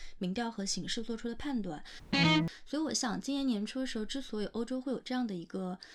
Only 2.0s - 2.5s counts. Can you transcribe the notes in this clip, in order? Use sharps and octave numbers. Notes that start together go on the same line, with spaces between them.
E3 C#4
D#4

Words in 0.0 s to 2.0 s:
民调和形势做出的判断。